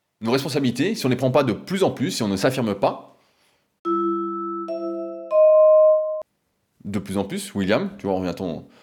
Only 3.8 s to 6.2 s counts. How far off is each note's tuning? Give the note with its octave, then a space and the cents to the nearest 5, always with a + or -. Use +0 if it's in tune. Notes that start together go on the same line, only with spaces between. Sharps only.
G3 +0 E4 +45 E6 -10
C5 -5 E5 +5
D#5 +0 C6 +0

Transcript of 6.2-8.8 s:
de plus en plus, William, tu vois, on revient à ton